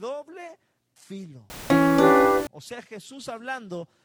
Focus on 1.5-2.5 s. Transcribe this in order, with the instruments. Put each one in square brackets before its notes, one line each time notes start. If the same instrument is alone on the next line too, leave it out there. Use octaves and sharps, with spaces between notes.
[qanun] E3 [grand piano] C#4
[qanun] D4 [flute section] G4 B4 F5